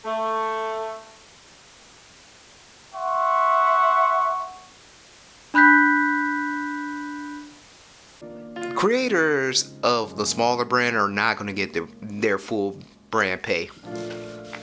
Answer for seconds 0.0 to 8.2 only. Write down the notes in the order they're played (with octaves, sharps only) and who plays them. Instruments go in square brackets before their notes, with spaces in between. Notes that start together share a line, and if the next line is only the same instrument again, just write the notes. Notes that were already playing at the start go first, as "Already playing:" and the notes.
[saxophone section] A3
[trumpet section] E5 F#5 C6 C#6
[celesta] D4 B5 F#6 G6 B6